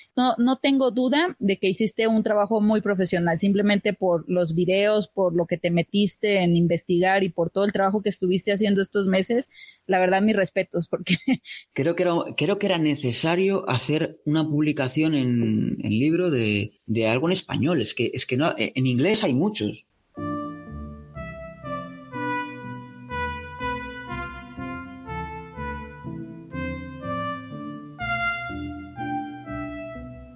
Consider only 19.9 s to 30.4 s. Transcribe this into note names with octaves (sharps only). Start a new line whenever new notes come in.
G2 E3 A3 D4 F4 D5
D2 D3 A3
C2 C3 E3 G3 E5
C3 F3 C4 D5
B2 B3 D4 B4
B2 G3 B3
E2 D3 A3 B4
C2 B2 A3 C4 B4
C2 C3 G3 B3 F4
F2 C3 G3 C4 F4
D2 C3 E3 A4
D2 D3 A3 B4
C3 E3 A3 E4
E2 D3 F3 C4 C5
A2 F3 C4 D5
D3 A3 D4
C2 B2 A3 F5
E2 B2 G3 D4 F4
B2 A3 D4 F4 G5
C2 B2 G3 D4 E5
C2 B2 B3